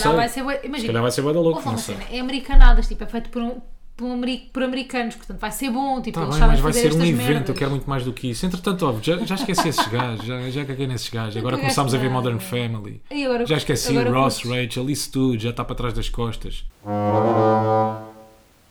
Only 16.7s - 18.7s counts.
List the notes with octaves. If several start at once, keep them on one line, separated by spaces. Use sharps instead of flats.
G#2
A2
A#2
A2
A2